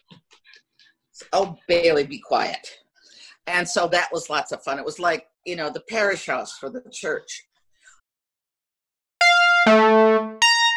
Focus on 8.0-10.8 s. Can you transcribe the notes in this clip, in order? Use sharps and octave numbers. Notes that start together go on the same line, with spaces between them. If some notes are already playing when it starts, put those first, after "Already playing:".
F5
A3
A#5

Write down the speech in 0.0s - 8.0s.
Oh, Bailey, be quiet. And so that was lots of fun. It was like you know the parish house for the church.